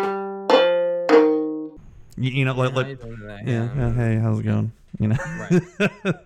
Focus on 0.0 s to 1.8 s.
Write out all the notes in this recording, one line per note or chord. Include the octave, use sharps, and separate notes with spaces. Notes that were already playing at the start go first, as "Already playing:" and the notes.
Already playing: G3
F3
D#3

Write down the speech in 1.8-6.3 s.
you, you know like, like doing yeah, yeah. hey how's it going? You know? Right.